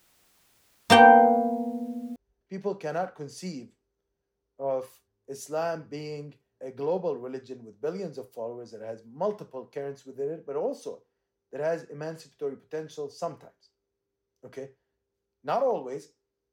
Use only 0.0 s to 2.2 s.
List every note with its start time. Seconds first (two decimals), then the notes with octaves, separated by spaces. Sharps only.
0.90 A#3 B3 G5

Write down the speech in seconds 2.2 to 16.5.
People cannot conceive of Islam being a global religion with billions of followers that has multiple currents within it, but also that has emancipatory potential sometimes. Okay? Not always.